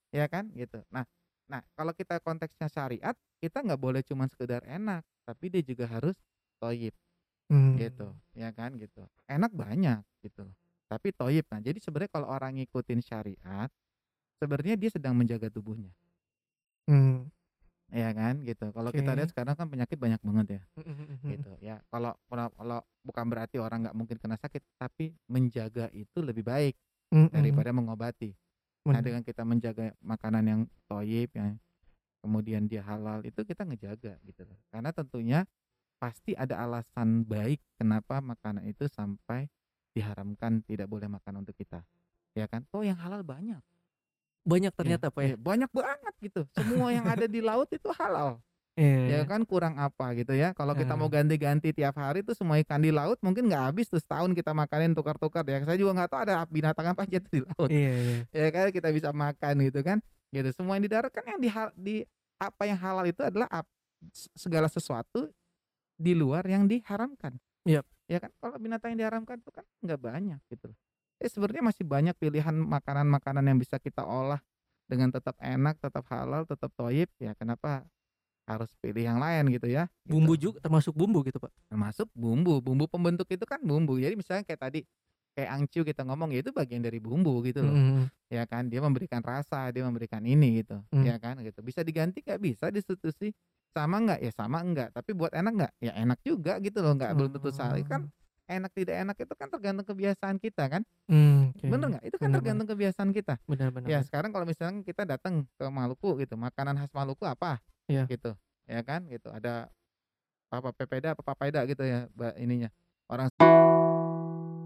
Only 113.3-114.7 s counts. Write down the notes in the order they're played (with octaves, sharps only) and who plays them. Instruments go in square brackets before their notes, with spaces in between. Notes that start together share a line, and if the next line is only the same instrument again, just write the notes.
[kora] E3 F#4